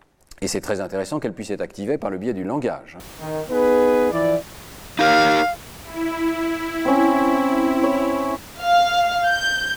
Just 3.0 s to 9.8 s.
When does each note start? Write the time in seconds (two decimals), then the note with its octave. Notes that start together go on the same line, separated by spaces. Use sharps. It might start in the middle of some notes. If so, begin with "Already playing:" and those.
3.20 D#3
3.50 B3 D#4 G#4 B4
4.12 E3 F3 E4 D5
4.99 D#4 G4 A#4 F5
5.84 E4
6.85 C4 C#4
7.83 C#5
8.60 F5
9.27 G6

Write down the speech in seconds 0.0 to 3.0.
Et c'est très intéressant qu'elle puisse être activée par le biais du langage.